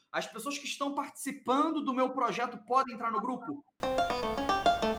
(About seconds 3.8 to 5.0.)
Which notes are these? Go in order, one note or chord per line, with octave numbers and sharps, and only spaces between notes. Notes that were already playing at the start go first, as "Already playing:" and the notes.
C4
F5
B3
A3
C#4
G4
F5
A3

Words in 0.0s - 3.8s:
As pessoas que estão participando do meu projeto podem entrar no grupo?